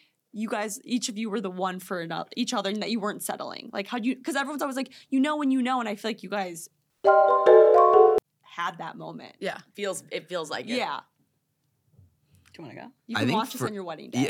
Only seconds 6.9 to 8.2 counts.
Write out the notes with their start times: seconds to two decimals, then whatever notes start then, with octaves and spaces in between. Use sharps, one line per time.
7.04 G4 D5 D#5 G5 C6 F6
7.28 B4 C6
7.46 F#4 A4 B4 D5 D#5 G#5
7.74 F5 C6 C#6
7.93 F#4 G#4 A4 B4 F#5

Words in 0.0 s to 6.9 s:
You guys, each of you were the one for ano- each other, and that you weren't settling. Like, how do you? Because everyone's always like, you know, when you know, and I feel like you guys